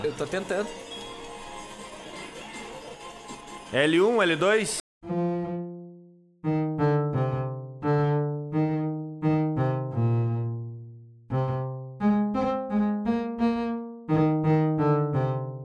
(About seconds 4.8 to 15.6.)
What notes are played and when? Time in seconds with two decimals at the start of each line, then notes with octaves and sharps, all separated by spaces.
5.05 F3
6.44 D#3
6.79 D3
7.14 C3
7.83 D3
8.53 D#3
9.23 D#3
9.57 C3
9.92 A#2
11.31 C3
12.01 G#3
12.35 C4
12.70 G#3
13.05 A#3
13.39 A#3
14.09 D#3
14.44 D#3
14.79 D3
15.14 C3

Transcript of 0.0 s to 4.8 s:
Eu tô tentando. L1, L2.